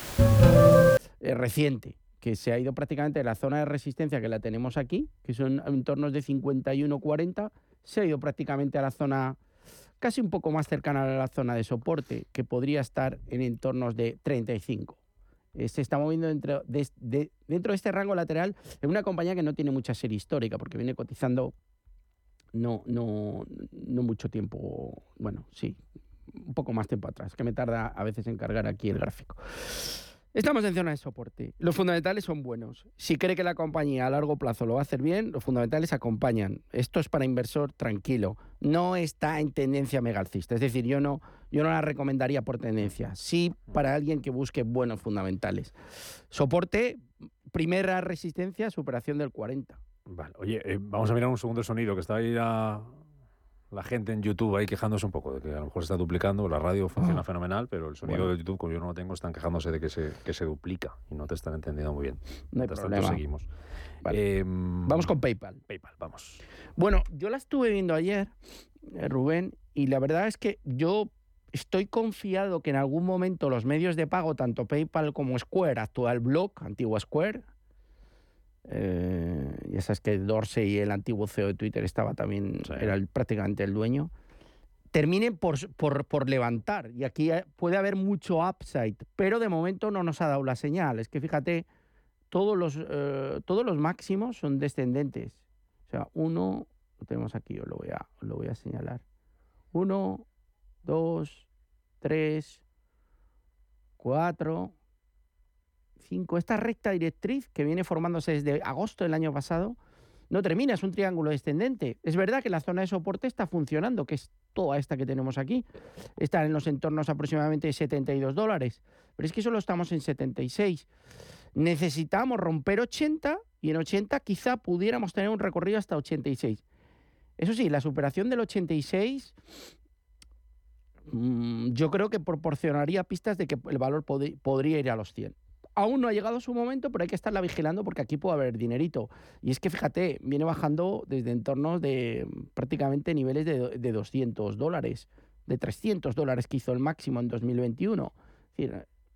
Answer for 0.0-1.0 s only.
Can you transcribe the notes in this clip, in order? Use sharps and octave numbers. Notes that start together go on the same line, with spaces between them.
G#2 C4 C#5
B2 E3 C5
D5
C5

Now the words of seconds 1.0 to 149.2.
eh, reciente, que se ha ido prácticamente de la zona de resistencia que la tenemos aquí, que son entornos de 51-40, se ha ido prácticamente a la zona casi un poco más cercana a la zona de soporte, que podría estar en entornos de 35. Eh, se está moviendo dentro de, de- dentro de este rango lateral en una compañía que no tiene mucha serie histórica, porque viene cotizando no, no, no mucho tiempo, bueno, sí, un poco más tiempo atrás, que me tarda a veces en cargar aquí el gráfico. Estamos en zona de soporte. Los fundamentales son buenos. Si cree que la compañía a largo plazo lo va a hacer bien, los fundamentales acompañan. Esto es para inversor tranquilo. No está en tendencia mega alcista. Es decir, yo no, yo no la recomendaría por tendencia. Sí para alguien que busque buenos fundamentales. Soporte, primera resistencia, superación del 40. Vale, oye, eh, vamos a mirar un segundo sonido, que está ahí la, la gente en YouTube ahí quejándose un poco de que a lo mejor se está duplicando. La radio funciona Ah. fenomenal, pero el sonido Bueno. de YouTube, como yo no lo tengo, están quejándose de que se, que se duplica y no te están entendiendo muy bien. No hay tanto, problema. seguimos. Vale. Em, Vamos con PayPal. PayPal, vamos. Bueno, yo la estuve viendo ayer, eh, Rubén, y la verdad es que yo estoy confiado que en algún momento los medios de pago, tanto PayPal como Square, actual Block, antiguo Square, eh, ya sabes que Dorsey, el antiguo CEO de Twitter, estaba también, era el- prácticamente el dueño, terminen por, por, por levantar. Y aquí eh, puede haber mucho upside, pero de momento no nos ha dado la señal. Es que fíjate, todos los, eh, todos los máximos son descendentes. O sea, uno, lo tenemos aquí, os lo voy a, os lo voy a señalar. Uno, dos, tres, cuatro, Esta recta directriz que viene formándose desde agosto del año pasado no termina, es un triángulo descendente. Es verdad que la zona de soporte está funcionando, que es toda esta que tenemos aquí. Está en los entornos aproximadamente de 72 dólares. Pero es que solo estamos en 76. Necesitamos romper 80 y en 80 quizá pudiéramos tener un recorrido hasta 86. Eso sí, la superación del 86 mm, yo creo que proporcionaría pistas de que el valor pod- podría ir a los 100. Aún no ha llegado su momento, pero hay que estarla vigilando porque aquí puede haber dinerito. Y es que fíjate, viene bajando desde entornos de mm, prácticamente niveles de, de 200 dólares, de 300 dólares que hizo el máximo en 2021. Es decir,